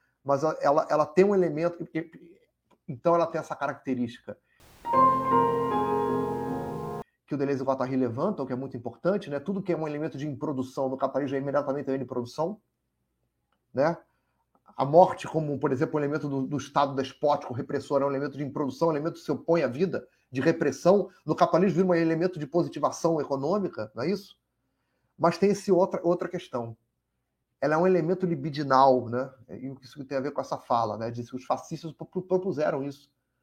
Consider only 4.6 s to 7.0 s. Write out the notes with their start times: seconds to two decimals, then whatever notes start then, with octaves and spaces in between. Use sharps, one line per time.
4.85 A#5
4.93 F1 C5 C6
5.25 C6
5.31 F1 A#4 A#5
5.70 F1 G#4 G#5
6.09 F1
6.48 D#2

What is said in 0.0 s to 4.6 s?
Mas ela, ela tem um elemento, então ela tem essa característica